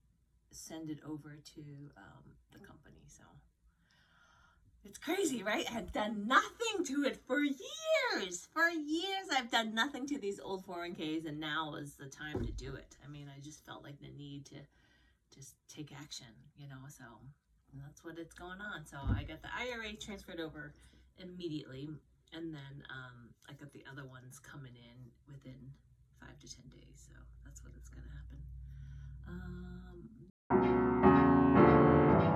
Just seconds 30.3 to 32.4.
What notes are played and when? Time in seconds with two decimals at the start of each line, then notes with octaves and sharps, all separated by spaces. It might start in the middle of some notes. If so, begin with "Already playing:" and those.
30.50 C#2 B2 F#3
31.03 E2 C#3 F#3
31.54 E1 D#2 D3 F3
32.07 A1 G2 E3